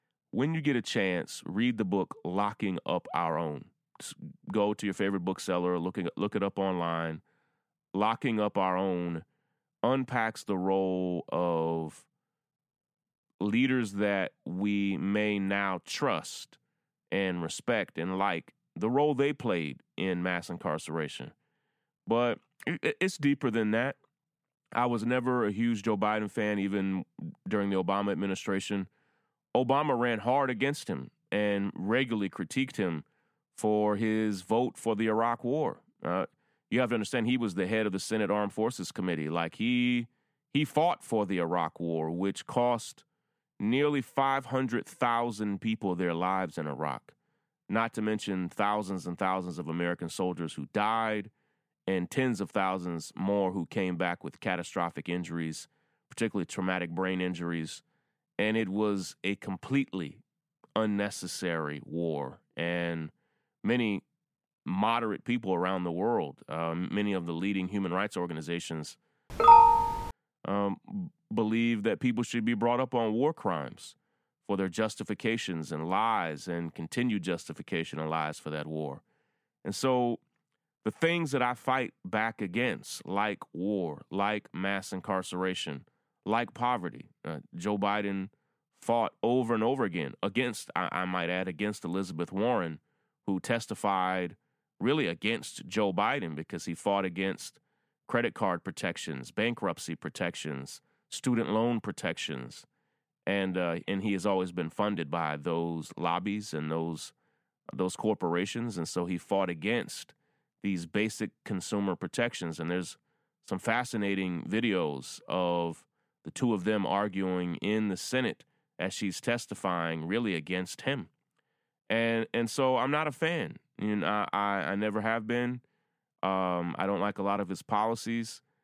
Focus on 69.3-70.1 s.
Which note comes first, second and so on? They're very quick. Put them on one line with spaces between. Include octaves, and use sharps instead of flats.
A#4 D#6 A#5 A5